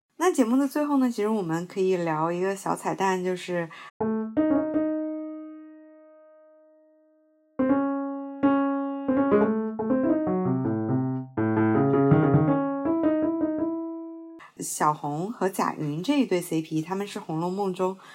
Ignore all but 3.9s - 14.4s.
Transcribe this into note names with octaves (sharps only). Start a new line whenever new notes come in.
A3
D#4
C#4
D#4
D#4
C4
C#4
C#4
C4
C#4
G#3
A3
A3
C4
E4
D#4
F#3
C3
A2
C3
A2
A2
C#3
C#3
D#3
C#3
D#3
C#4
E4
D#4
E4
D#4
E4